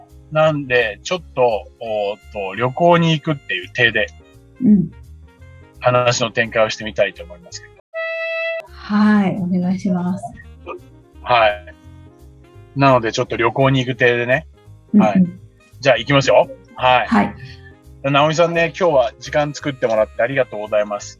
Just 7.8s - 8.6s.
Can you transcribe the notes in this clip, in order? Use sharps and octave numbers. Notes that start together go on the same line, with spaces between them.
E5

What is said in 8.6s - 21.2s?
はい。お願いします。はい。なので、ちょっと旅行に行く体でね。はいうんうんじゃあ行きますよ。はい。はい。直美さんね、今日は時間作ってもらってありがとうございます。